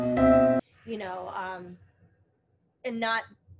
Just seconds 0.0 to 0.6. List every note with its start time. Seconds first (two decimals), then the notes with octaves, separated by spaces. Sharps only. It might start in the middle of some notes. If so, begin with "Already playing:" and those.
Already playing: B2 D#5
0.17 C4 E5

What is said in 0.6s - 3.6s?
you know, um, and not